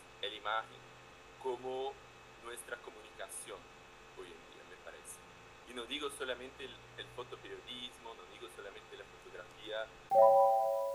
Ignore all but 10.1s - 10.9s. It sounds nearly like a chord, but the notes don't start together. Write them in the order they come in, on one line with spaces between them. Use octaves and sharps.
G5 C#5 E5 B5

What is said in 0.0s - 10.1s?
la imagen como nuestra comunicación hoy en día, me parece. Y no digo solamente el, el fotoperiodismo, no digo solamente la fotografía